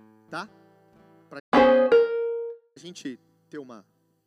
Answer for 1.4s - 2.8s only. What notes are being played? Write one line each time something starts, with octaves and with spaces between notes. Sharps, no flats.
B3 C#4 G#4 C5
A#4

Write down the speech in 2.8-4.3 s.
a gente ter uma,